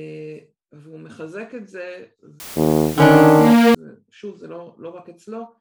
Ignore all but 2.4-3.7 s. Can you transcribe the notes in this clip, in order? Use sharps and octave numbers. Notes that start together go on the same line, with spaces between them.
D#2
D3 D#3 C#4 D4
A#3